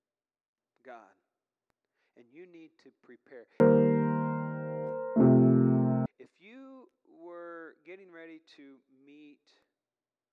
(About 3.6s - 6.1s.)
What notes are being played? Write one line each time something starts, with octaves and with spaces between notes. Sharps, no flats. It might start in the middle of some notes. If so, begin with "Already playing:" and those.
Already playing: D#3 G3 A#3 A#4 C5
C3 F3 A3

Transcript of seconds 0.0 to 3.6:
God. And you need to prepare.